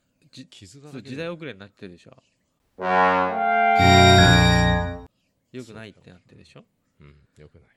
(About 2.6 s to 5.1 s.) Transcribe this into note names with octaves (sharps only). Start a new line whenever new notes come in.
F#2
A3 F5 G5
F#2 B2 A#6 D7
A#1 F2 F#6 G#6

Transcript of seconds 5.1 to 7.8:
よくないってなってるでしょ。うんよくない。